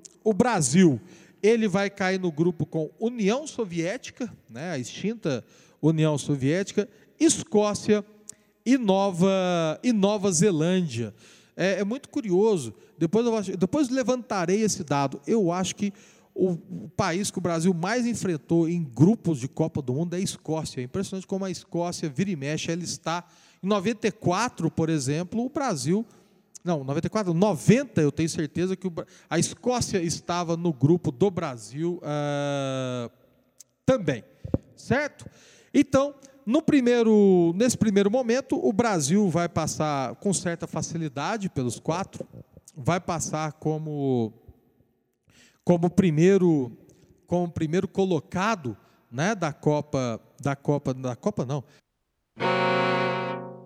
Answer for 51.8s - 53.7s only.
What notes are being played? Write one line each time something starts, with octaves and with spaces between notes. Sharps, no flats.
C3 F#3 A#3 C4